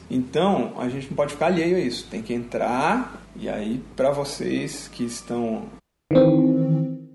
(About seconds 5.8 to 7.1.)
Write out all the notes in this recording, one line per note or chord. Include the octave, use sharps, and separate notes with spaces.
D#3 E3 C4